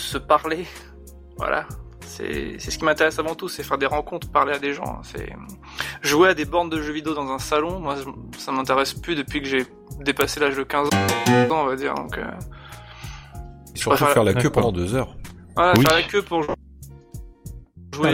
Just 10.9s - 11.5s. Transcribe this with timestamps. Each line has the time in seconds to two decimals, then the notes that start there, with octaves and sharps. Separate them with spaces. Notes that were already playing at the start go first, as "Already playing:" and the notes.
10.91 G2 G3
11.08 A#2 A#3
11.26 B2 B3